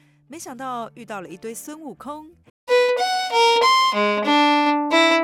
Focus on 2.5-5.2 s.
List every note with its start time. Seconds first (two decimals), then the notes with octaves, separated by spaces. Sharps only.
2.69 B4
2.99 F#5
3.32 A#4
3.63 C6
3.94 G#3
4.25 D4
4.91 E4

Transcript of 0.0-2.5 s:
没想到遇到了一堆孙悟空，